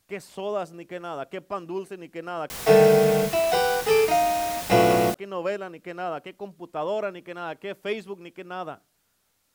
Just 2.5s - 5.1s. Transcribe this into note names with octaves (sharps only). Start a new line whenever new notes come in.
D3 D#3 G3 A3
E4
G4 B4 F#5
G#4 A4 D6
D#4 F5
B1 A2 C#4 D4 F4 B4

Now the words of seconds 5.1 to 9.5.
¿Qué novela ni qué nada? ¿Qué computadora ni qué nada? ¿Qué Facebook ni qué nada?